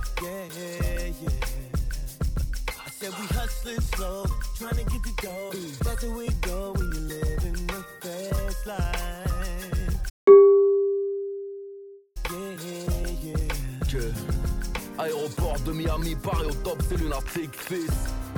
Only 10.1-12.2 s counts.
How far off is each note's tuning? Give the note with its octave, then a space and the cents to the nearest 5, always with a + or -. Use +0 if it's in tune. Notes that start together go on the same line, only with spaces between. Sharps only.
G4 +25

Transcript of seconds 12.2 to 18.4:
Yeah, yeah. Que Aéroport de Miami, Paris au top, c'est lunatique fils.